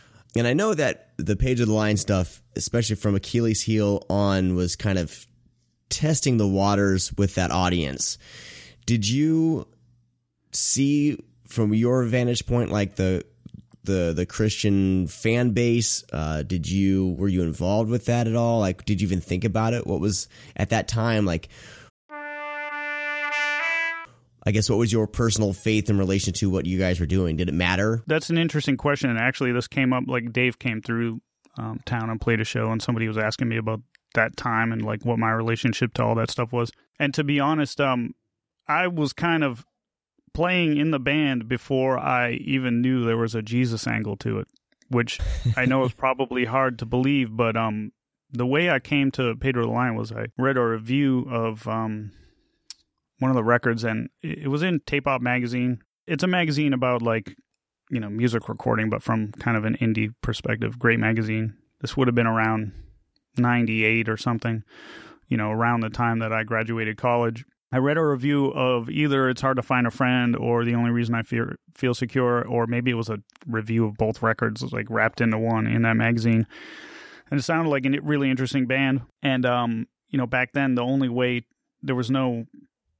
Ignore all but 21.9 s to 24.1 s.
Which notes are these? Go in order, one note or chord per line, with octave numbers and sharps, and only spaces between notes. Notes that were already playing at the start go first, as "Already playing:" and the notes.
D4
D4
D4
E4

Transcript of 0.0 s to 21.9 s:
and I know that the Pedro the Lion stuff, especially from Achilles' heel on, was kind of testing the waters with that audience. Did you see from your vantage point like the the the Christian fan base? Uh, did you were you involved with that at all? Like, did you even think about it? What was at that time like?